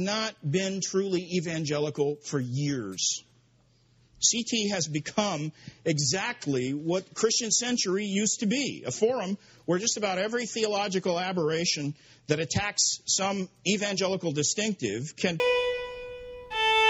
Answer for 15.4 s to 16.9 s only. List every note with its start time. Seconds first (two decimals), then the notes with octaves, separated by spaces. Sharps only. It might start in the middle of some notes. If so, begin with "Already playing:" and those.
Already playing: B4
16.53 A4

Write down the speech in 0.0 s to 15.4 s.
not been truly evangelical for years. CT has become exactly what Christian Century used to be a forum where just about every theological aberration that attacks some evangelical distinctive can